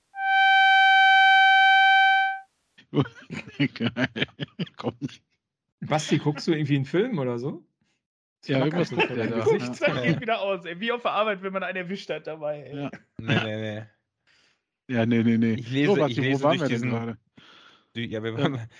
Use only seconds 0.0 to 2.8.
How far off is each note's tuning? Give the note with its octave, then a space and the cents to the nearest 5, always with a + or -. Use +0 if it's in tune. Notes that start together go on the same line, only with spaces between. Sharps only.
G5 -25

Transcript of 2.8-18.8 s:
Komm. Basti, guckst du irgendwie einen Film oder so? Ja, irgendwas ist der da. Gesichtsverkehr geht wieder aus, ey. Wie auf der Arbeit, wenn man einen erwischt hat dabei, ey. Ja. Nee, nee, nee. Ja, nee, nee, nee. Ich lese, so, ich lese wo waren wir diesen, gerade? Ja, wir waren ja.